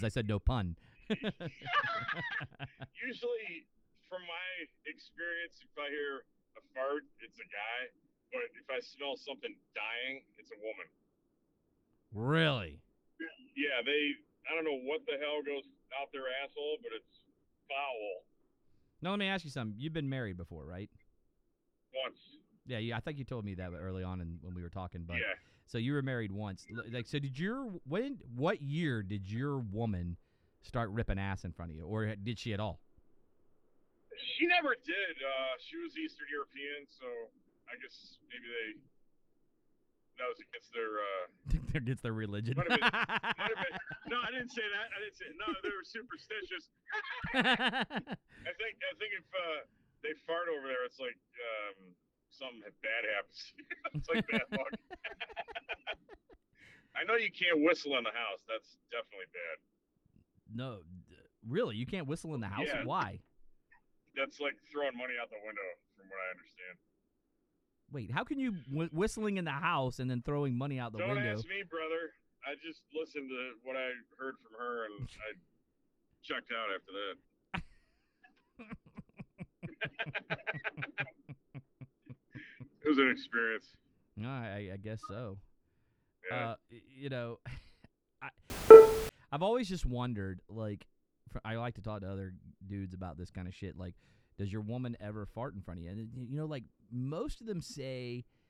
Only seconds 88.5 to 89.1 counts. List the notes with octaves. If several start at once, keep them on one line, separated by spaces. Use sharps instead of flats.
A4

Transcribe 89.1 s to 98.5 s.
I've always just wondered. Like, fr- I like to talk to other dudes about this kind of shit. Like, does your woman ever fart in front of you? And you know, like most of them say